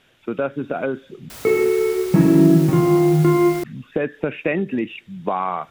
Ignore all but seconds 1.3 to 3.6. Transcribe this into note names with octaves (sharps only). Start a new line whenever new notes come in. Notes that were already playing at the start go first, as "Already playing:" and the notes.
F#4 A4
D#3 E3 F#3 C#4 E4
D#3 F4
F4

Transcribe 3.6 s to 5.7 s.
selbstverständlich war.